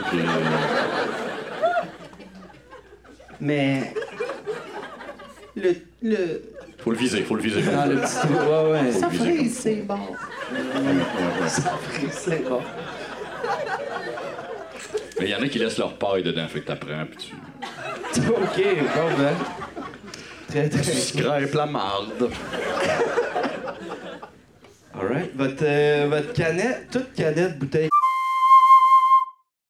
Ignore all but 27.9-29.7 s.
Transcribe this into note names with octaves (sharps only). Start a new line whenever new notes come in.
D6
C6